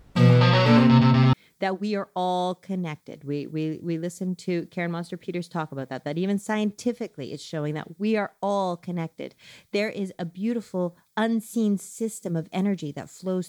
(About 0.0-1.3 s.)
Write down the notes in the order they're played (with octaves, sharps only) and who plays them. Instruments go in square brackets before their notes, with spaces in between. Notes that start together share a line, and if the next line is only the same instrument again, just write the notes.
[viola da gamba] B2 [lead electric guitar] F3
[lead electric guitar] E3
F3
F#3
[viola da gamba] A#2 [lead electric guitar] D3
[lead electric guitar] C3
C3
C3
C3